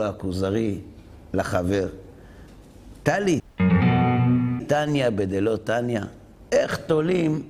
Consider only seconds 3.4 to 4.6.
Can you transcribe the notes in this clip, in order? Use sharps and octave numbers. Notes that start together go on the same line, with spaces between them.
F#2
F2
B2